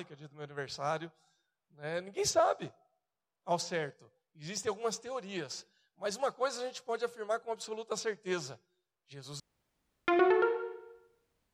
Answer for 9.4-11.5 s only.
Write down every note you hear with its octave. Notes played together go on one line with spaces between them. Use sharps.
F4
F#4
A4
A#4